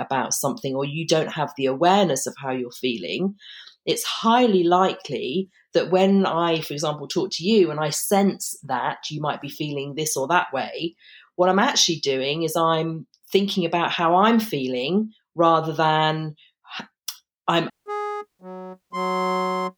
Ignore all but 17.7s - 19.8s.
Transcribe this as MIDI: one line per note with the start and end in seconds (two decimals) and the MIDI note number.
17.88 18.20 68
18.42 18.73 54
18.93 19.67 54
18.93 19.67 84